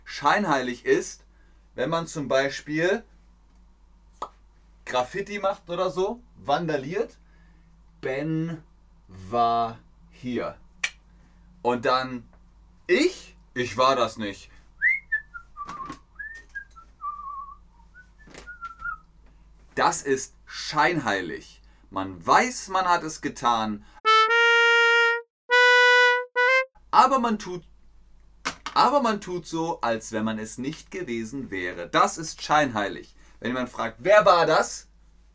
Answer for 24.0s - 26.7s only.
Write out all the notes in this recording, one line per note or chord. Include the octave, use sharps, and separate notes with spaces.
A4
A#4
B4
B4
C5